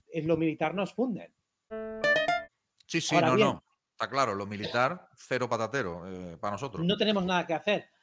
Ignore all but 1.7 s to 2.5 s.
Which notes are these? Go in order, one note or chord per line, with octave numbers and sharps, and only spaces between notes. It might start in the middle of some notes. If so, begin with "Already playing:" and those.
Already playing: A3
D5
D#5
F5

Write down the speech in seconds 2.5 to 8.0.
Sí, sí, no, no. Está claro, lo militar, cero patatero eh, para nosotros. No tenemos nada que hacer.